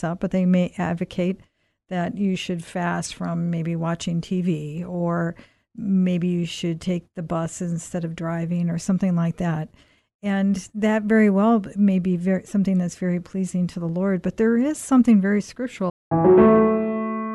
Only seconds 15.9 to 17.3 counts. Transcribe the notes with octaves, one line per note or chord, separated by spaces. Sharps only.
E3
F#3
A3